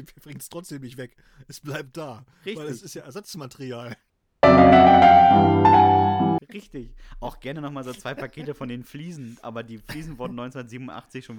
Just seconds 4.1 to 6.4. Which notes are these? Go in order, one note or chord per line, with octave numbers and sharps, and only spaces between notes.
F2 C#3 F#3 D5 E5
D#5 F5
E5 F#5
G5
F#5
F5 G5
G2 E3 G3
A5
F#5 G#5
E3 G3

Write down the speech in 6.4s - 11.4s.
Richtig. Auch gerne nochmal so zwei Pakete von den Fliesen, aber die Fliesen wurden 1987 schon